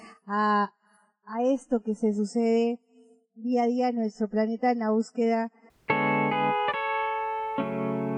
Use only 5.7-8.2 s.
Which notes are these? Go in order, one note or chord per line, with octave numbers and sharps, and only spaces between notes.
D3 G#3 B3 A4 C#5
G#4 B4
D5
A4 C#5
C#3 F#3 A3 C#4